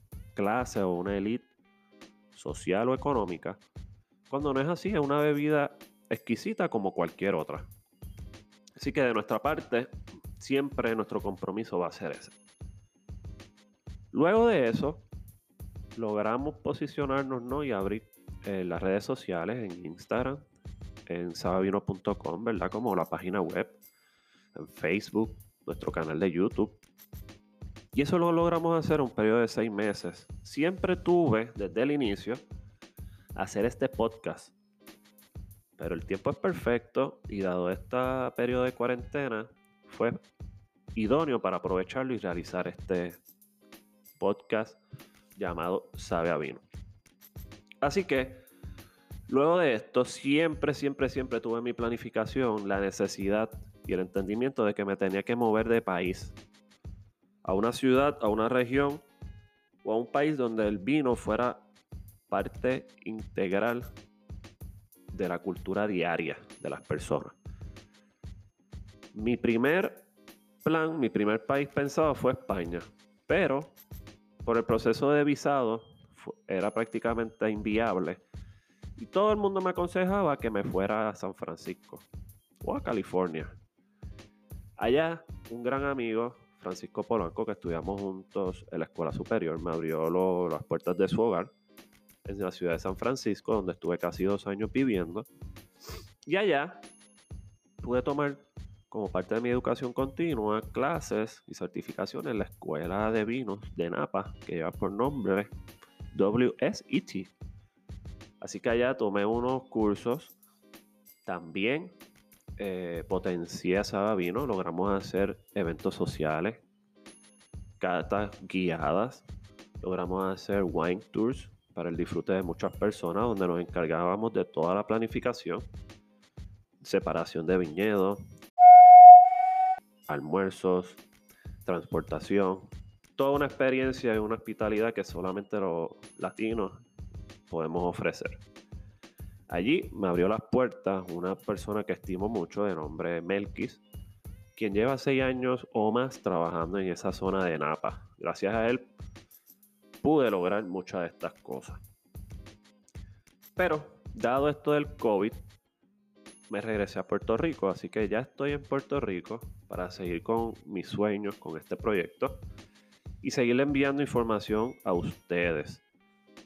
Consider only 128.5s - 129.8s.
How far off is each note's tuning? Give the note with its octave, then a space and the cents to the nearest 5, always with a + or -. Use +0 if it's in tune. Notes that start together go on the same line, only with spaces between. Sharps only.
F#5 -40
F#5 +20